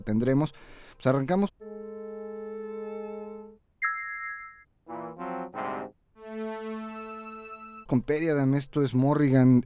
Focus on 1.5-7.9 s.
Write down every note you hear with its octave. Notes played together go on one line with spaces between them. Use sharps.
G#3 A4
E6 G#6 A#6 C7
A#2 E3
F3 F#3 C4
D2 G#2 C3 G3 C4
A3
E6